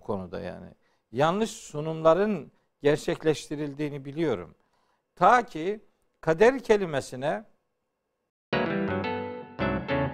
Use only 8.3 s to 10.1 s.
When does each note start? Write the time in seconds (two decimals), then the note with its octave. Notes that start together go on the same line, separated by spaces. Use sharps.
8.53 D2 F#3 G#3 A#3 B4 A#5
8.66 E3 G3
8.88 G2 F#3
9.04 B3 A4
9.59 C2 G#2 F#3 D4 E5
9.89 E2 C#3 C#4 D4 A4